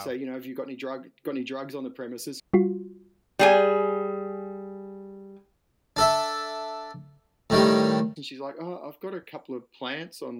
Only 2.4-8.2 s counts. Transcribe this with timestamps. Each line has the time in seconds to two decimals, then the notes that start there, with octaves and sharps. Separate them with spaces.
2.54 G3 F4 F#4
3.39 G3 G#4 G#5
5.97 D4 A4 E5
7.50 A2 D#3 G3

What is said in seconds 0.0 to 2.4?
say, you know, have you got any drug got any drugs on the premises?